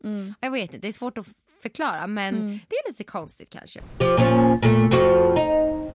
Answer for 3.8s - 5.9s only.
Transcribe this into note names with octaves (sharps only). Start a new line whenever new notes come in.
F3 G4
A#2 F3 C#4
A#2 A3
F2 F3 F#4
D#4